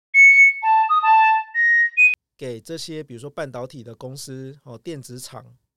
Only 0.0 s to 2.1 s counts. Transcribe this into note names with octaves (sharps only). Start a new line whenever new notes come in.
C#7
A5
D#6
A5
A#6
D#7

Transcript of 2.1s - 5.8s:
给这些，比如说半导体的公司哦，电子厂，